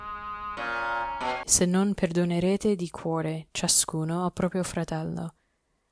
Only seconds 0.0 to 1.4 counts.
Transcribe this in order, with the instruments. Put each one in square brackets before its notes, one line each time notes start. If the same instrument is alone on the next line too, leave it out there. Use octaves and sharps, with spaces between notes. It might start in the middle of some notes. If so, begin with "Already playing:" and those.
Already playing: [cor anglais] G#3
[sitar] A#2 [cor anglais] C#4
[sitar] B2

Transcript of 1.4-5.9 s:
se non perdonerete di cuore ciascuno al proprio fratello.